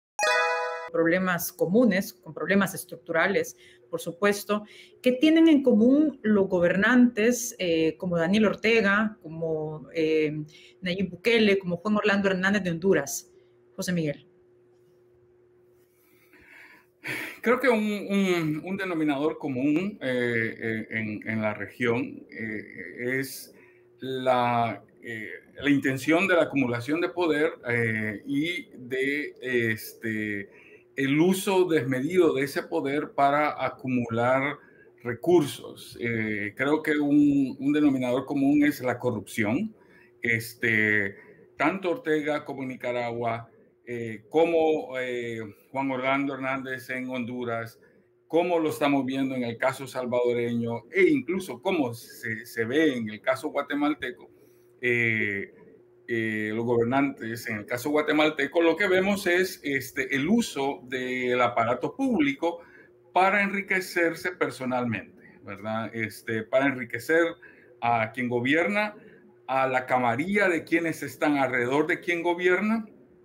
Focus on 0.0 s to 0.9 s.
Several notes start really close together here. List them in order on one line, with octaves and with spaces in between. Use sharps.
G#5 D#5 B4 E5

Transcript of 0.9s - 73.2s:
problemas comunes, con problemas estructurales, por supuesto, ¿qué tienen en común los gobernantes eh, como Daniel Ortega, como eh, Nayib Bukele, como Juan Orlando Hernández de Honduras? José Miguel. Creo que un, denominador común eh, en, la región es la eh, la intención de la acumulación de poder eh, y de este, el uso desmedido de ese poder para acumular recursos. Eh, creo que un, denominador común es la corrupción. Este, tanto Ortega como Nicaragua, como Juan Orlando Hernández en Honduras, como lo estamos viendo en el caso salvadoreño e incluso como se, se ve en el caso guatemalteco, eh, eh, los gobernantes, en el caso guatemalteco, lo que vemos es este, el uso del aparato público para enriquecerse personalmente, ¿verdad? Este, para enriquecer a quien gobierna, a la camarilla de quienes están alrededor de quien gobierna